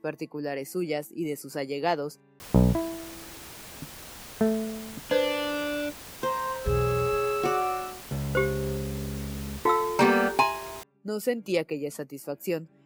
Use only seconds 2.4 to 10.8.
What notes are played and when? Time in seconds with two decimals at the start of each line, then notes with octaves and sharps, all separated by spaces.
2.54 B1
2.75 E4
4.41 A3
5.11 D4 B4 C5
6.23 C5 A#5 C6
6.66 B1 E2 G#4 C#5 E6
7.13 D#4
7.43 F#4 D5
8.11 C#2
8.35 G4 C5
9.65 F4 A4 F5 E6
9.99 G3 A#3 B3 G4 A#5
10.39 E5 G#5 A#5 C6